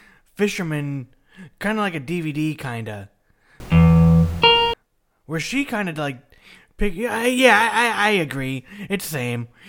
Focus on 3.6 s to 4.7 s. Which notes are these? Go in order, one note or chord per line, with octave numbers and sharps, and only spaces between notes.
E2
A#4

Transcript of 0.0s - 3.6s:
fisherman, kind of like a DVD kind of,